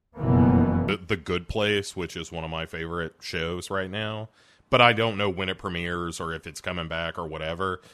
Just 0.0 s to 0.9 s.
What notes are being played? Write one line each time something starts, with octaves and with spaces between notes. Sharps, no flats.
F#1 F2 B2 E3 A#3 B3